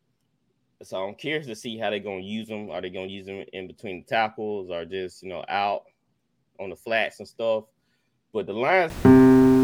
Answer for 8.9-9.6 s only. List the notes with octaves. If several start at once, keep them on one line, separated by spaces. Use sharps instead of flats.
C3